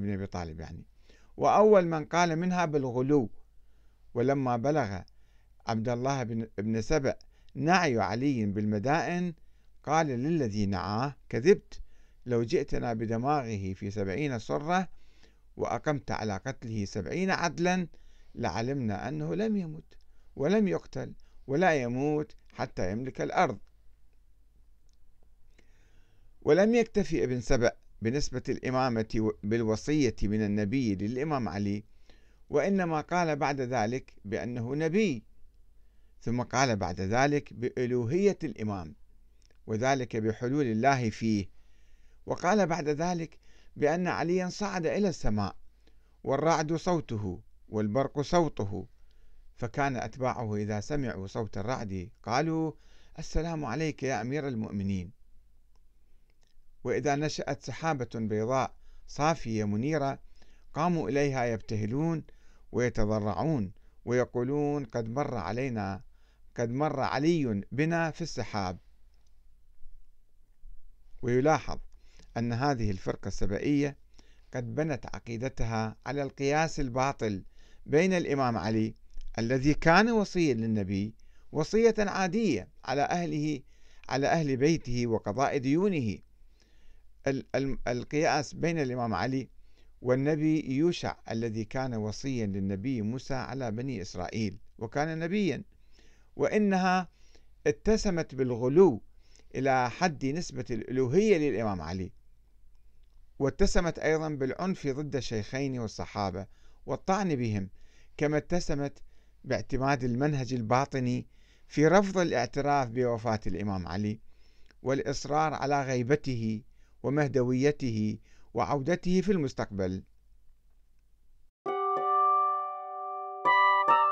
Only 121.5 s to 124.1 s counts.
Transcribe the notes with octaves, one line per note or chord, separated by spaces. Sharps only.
G4 F#5
D5
D5 G5 B5
D5 A#5 E6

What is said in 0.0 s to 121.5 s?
بن أبي طالب يعني. وأول من قال منها بالغلو. ولما بلغ عبد الله بن سبأ نعي علي بالمدائن؟ قال للذي نعاه كذبت. لو جئتنا بدماغه في سبعين صرة وأقمت على قتله سبعين عدلا لعلمنا أنه لم يمت ولم يقتل ولا يموت حتى يملك الأرض. ولم يكتفي ابن سبأ بنسبة الإمامة بالوصية من النبي للإمام علي وإنما قال بعد ذلك بأنه نبي. ثم قال بعد ذلك بألوهية الإمام وذلك بحلول الله فيه. وقال بعد ذلك بأن عليا صعد إلى السماء والرعد صوته والبرق صوته. فكان أتباعه إذا سمعوا صوت الرعد قالوا السلام عليك يا أمير المؤمنين. وإذا نشأت سحابة بيضاء صافية منيرة قاموا إليها يبتهلون ويتضرعون ويقولون قد مر علينا قد مر علي بنا في السحاب. ويلاحظ أن هذه الفرقة السبائية قد بنت عقيدتها على القياس الباطل بين الإمام علي الذي كان وصيا للنبي وصية عادية على أهله على أهل بيته وقضاء ديونه. القياس بين الإمام علي والنبي يوشع الذي كان وصيا للنبي موسى على بني إسرائيل وكان نبيا. وإنها اتسمت بالغلو إلى حد نسبة الألوهية للإمام علي. واتسمت أيضا بالعنف ضد الشيخين والصحابة والطعن بهم كما اتسمت باعتماد المنهج الباطني في رفض الاعتراف بوفاة الإمام علي والإصرار على غيبته ومهدويته وعودته في المستقبل.